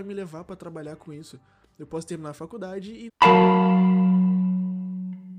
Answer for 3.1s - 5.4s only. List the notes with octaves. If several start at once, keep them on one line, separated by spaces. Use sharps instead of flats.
F#3 A#4 F5 A5 B5